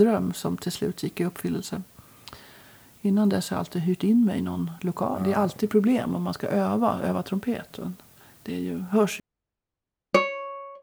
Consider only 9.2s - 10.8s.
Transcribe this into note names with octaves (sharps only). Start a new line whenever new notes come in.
C#5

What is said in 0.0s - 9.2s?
dröm som till slut gick i uppfyllelse. Innan dess har jag alltid hyrt in mig i någon lokal. Det är alltid problem om man ska öva, öva trumpet. Det är ju, hörs